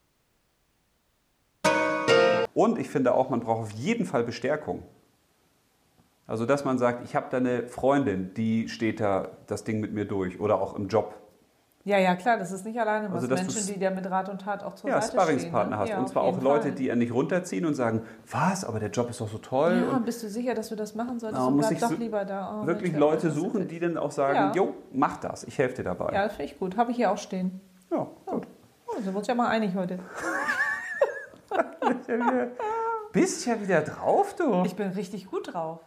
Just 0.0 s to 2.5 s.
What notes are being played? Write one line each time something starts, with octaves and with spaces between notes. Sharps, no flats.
D#4 B4 C#5
F3 A3 A#4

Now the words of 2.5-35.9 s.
Und ich finde auch, man braucht auf jeden Fall Bestärkung. Also, dass man sagt, ich habe da eine Freundin, die steht da das Ding mit mir durch. Oder auch im Job. Ja, ja, klar, das ist nicht alleine was. Also, Menschen, die dir mit Rat und Tat auch zur Ja, Seite Sparringspartner stehen. hast. Ne? Ja, und zwar auch Leute, Fall. die einen nicht runterziehen und sagen, was, aber der Job ist doch so toll. Ja, bist du sicher, dass du das machen solltest? Ja, und muss ich doch lieber da. Oh, wirklich Mensch, Leute suchen, die dann auch sagen, Ja. jo, mach das, ich helfe dir dabei. Ja, das finde ich gut. Habe ich hier auch stehen. Ja, gut. Oh, sind wir uns ja mal einig heute. Bist ja wieder drauf, du. Ich bin richtig gut drauf.